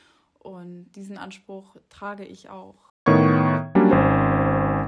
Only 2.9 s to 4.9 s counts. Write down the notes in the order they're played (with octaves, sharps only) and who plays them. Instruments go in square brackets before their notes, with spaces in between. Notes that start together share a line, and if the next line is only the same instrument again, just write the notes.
[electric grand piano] A2 D#3 B3 C#5 C#6 G#6
F#3 G3 A#3 C#4 D4
G#1 C#4 C5